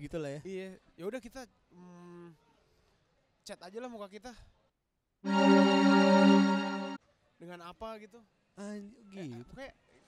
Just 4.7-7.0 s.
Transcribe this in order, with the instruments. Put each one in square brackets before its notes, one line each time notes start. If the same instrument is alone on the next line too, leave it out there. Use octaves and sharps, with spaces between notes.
[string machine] G3 C#4 A#5 F6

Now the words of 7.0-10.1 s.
dengan apa gitu. Anj- Kayak- gitu Pokoknya